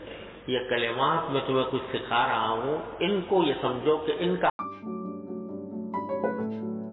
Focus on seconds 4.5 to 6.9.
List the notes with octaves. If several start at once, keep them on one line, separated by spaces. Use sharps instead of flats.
G2 D6
F#3 A3
G2
F#3 A3
G2
F#3 A3
G2 B5
C#5
F#3 A3
B4
A2 A4
F#3 A3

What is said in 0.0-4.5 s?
یہ کلمات میں تمہیں کچھ سکھا رہا ہوں، ان کو یہ سمجھو کہ ان کا